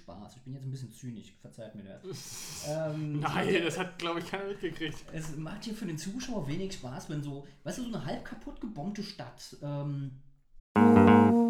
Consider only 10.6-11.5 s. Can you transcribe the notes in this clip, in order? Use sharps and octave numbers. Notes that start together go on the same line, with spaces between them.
G#2 A#3
G2
G#2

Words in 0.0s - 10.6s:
Spaß. Ich bin jetzt ein bisschen zynisch, verzeiht mir das. Ähm, Nein, das hat, glaube ich, keiner mitgekriegt. es macht ja für den Zuschauer wenig Spaß, wenn so, weißt du, so eine halb kaputt gebombte Stadt, ähm,